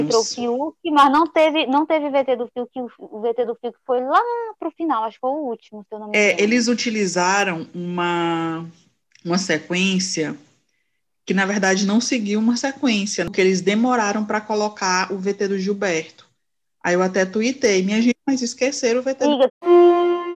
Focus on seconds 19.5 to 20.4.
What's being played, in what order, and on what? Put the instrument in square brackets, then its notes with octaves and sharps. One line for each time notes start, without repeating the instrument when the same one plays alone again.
[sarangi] F4